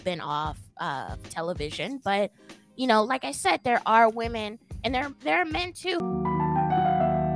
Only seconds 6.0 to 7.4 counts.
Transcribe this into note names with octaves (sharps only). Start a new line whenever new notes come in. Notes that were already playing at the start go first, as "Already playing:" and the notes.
Already playing: F#3 A#3 D6
D#2
B5
D#3
A5
A#3 G5
F#5
F#3
F5
D#2 E5